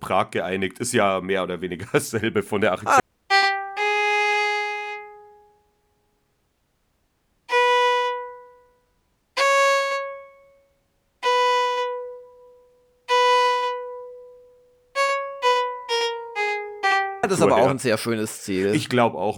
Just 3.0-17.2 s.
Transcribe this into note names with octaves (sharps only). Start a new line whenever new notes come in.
G4
G#4
B4
C#5
B4
B4
C#5
B4
A#4
G#4
G4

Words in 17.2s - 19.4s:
Ah, das ist aber her. auch ein sehr schönes Ziel. Ich glaube auch.